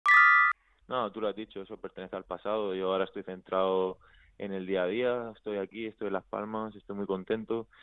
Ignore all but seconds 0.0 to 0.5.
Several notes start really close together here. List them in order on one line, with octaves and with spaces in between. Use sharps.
D6 B6 A6 D#6 F6